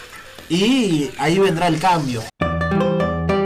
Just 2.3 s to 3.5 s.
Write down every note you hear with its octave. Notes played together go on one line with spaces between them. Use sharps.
E2 D5
D5
E3 G3
C5
E2 D5
G3 D5